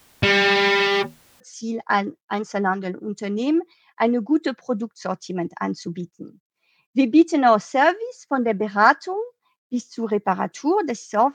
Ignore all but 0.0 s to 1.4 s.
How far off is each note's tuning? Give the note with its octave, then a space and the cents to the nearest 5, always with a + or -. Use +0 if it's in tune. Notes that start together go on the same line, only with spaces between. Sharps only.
G3 +25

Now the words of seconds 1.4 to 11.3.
Ziel an Einzelhandelunternehmen, eine gute Produktsortiment anzubieten. Wir bieten auch Service von der Beratung bis zur Reparatur. Das ist auch